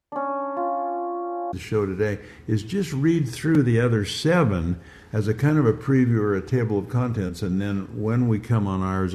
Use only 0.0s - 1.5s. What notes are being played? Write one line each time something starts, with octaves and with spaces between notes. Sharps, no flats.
C#4 D4
F4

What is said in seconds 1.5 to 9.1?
the show today is just read through the other seven as a kind of a preview or a table of contents. And then when we come on Eyres